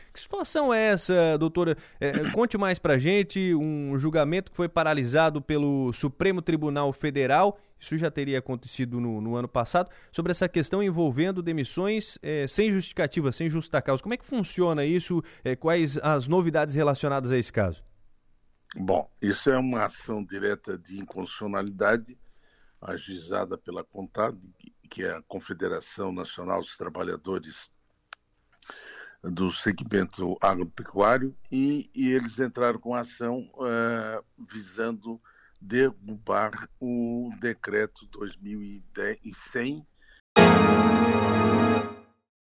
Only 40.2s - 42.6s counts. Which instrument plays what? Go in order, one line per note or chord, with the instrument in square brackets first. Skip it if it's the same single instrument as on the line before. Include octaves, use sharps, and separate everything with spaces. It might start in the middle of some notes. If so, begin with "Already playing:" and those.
[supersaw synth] F2 G#2 A3 A#3 G#4 D#6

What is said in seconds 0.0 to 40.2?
Que situação é essa, doutora? É, é conte mais pra gente. Um julgamento que foi paralisado pelo Supremo Tribunal Federal, isso já teria acontecido no, no ano passado, sobre essa questão envolvendo demissões é, sem justificativa, sem justa causa. Como é que funciona isso? É, quais as novidades relacionadas a esse caso? Bom, isso é uma ação direta de inconstitucionalidade ajuizada pela CONTAD, que é a Confederação Nacional dos Trabalhadores do segmento agropecuário, e, e eles entraram com ação uh, visando derrubar o decreto 2100